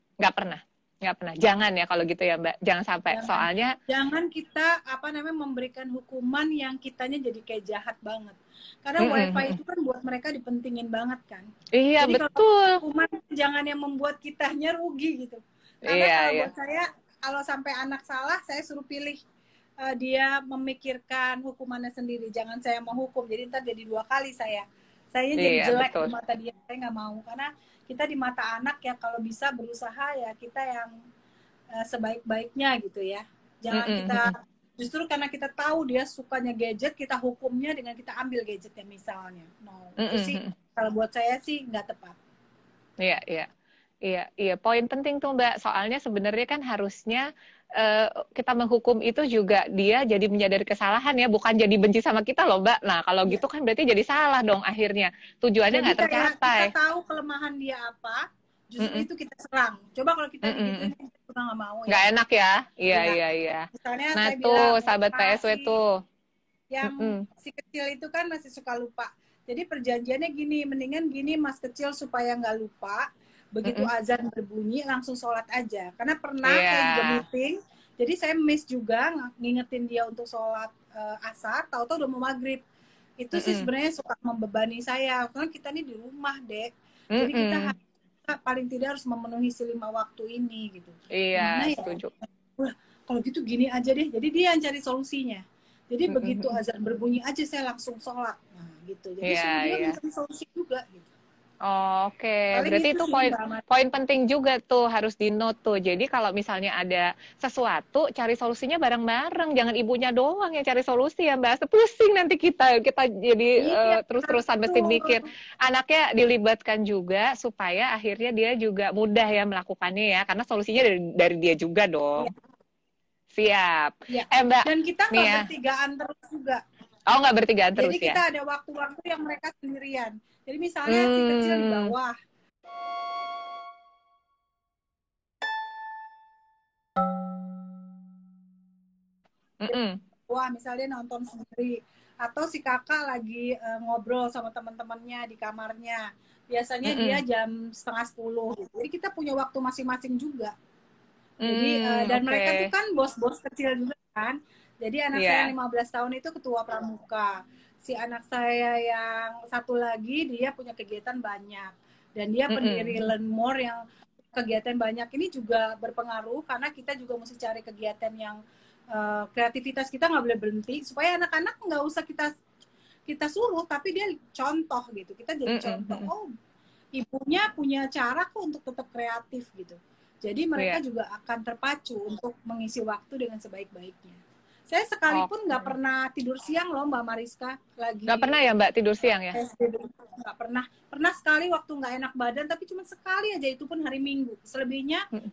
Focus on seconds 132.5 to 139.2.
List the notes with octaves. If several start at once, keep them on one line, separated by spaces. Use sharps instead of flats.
F5 C#6
A5
F#3 C#5 G5 E6